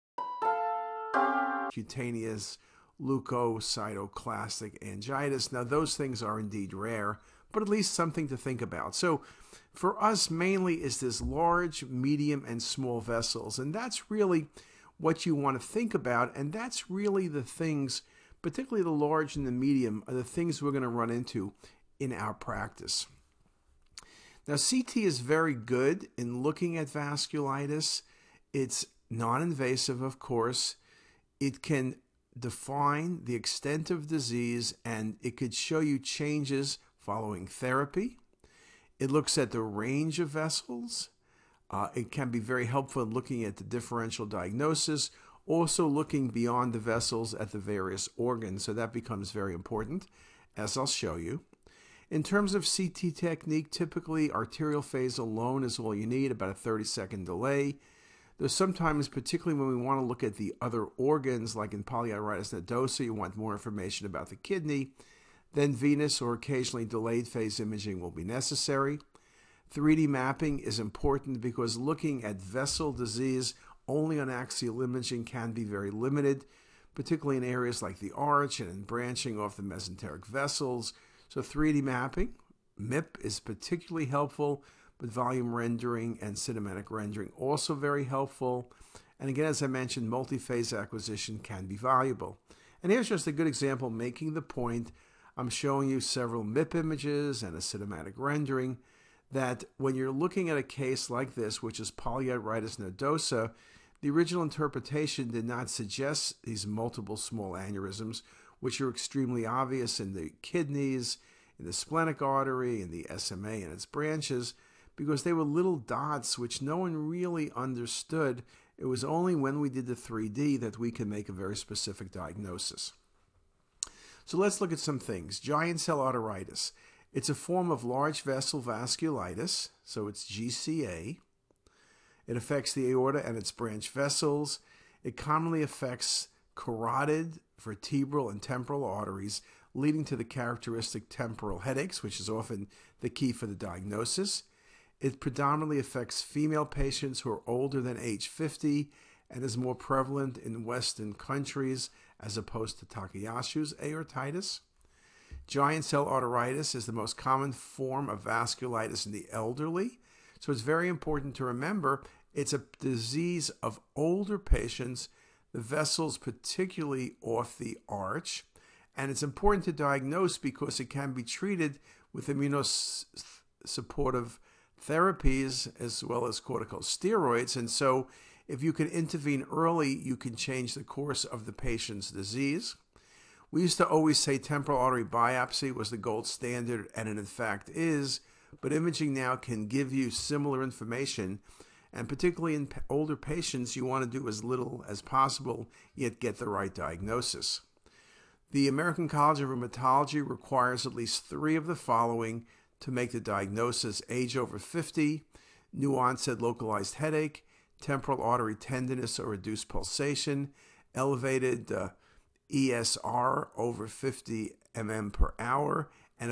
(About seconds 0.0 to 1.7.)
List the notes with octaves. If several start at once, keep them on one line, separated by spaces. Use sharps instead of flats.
B5
A4 F5
C4 C#4 G4 F5